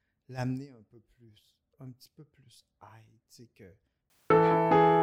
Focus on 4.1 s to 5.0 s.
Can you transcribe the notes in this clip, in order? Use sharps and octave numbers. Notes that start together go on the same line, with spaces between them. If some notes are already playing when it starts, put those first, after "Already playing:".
E3 A4
E4
E3 G#4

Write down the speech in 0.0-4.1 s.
l'amener un peu plus, un petit peu plus high, tu sais, que